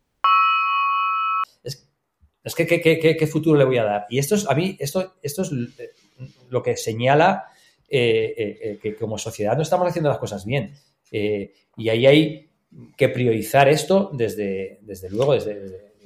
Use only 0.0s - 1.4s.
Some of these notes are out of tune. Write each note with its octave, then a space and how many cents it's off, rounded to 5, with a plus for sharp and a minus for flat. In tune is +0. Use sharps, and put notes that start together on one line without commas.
C#6 +0 E6 -10